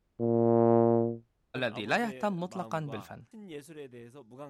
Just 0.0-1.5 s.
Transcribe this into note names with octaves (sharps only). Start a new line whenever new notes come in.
A#2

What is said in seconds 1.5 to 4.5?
الذي لا يهتم مطلقا بالفن